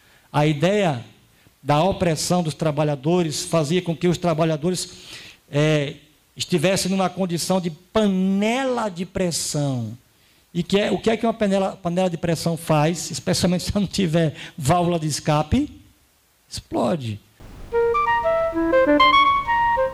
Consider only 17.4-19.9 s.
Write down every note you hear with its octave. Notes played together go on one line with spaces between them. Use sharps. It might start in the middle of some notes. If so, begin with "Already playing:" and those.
A#4
D6
A#5
E5
E4
C5
D4
C6
C#6
C#6
A#5
C5